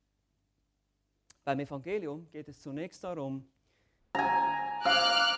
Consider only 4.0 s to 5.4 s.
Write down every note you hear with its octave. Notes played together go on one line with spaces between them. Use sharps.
G#5 A#5
F5 D6 F6 F#6